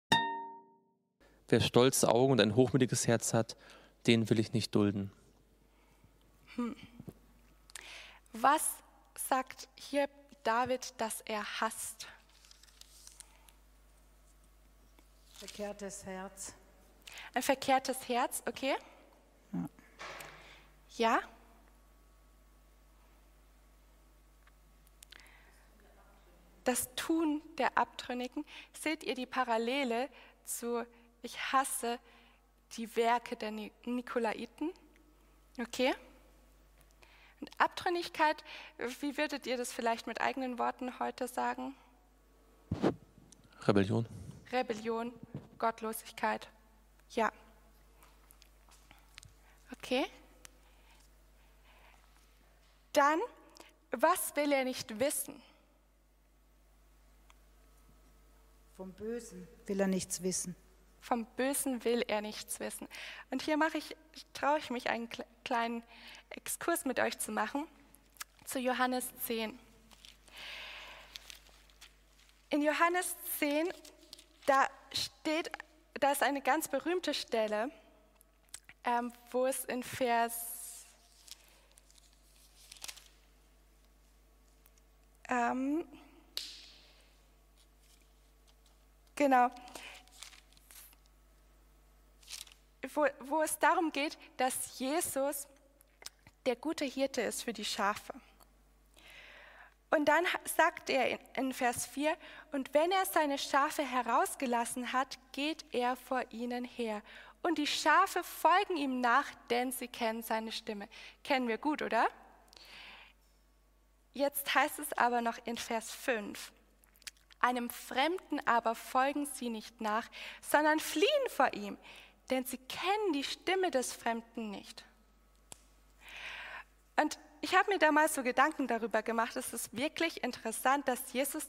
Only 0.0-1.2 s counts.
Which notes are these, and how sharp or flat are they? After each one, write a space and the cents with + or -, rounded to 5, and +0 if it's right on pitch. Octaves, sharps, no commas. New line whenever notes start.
A#5 -20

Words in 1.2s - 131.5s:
Wer stolze Augen und ein hochmütiges Herz hat, den will ich nicht dulden. Hm. Was sagt hier David, dass er hasst? Verkehrtes Herz. Ein verkehrtes Herz, okay? Ja. ja? Das Tun der Abtrünnigen. Seht ihr die Parallele zu Ich hasse die Werke der Nikolaiten? Okay? Und Abtrünnigkeit, wie würdet ihr das vielleicht mit eigenen Worten heute sagen? Rebellion. Rebellion, Gottlosigkeit. Ja. Okay. Dann, was will er nicht wissen? Vom Bösen will er nichts wissen. Vom Bösen will er nichts wissen. Und hier mache ich, traue ich mich, einen kleinen Exkurs mit euch zu machen zu Johannes 10. In Johannes 10, da steht, da ist eine ganz berühmte Stelle, ähm, wo es in Vers ähm, genau, wo, wo es darum geht, dass Jesus der gute Hirte ist für die Schafe. Und dann sagt er in Vers 4, und wenn er seine Schafe herausgelassen hat, geht er vor ihnen her. Und die Schafe folgen ihm nach, denn sie kennen seine Stimme. Kennen wir gut, oder? Jetzt heißt es aber noch in Vers 5, einem Fremden aber folgen sie nicht nach, sondern fliehen vor ihm, denn sie kennen die Stimme des Fremden nicht. Und ich habe mir damals so Gedanken darüber gemacht, es ist wirklich interessant, dass Jesus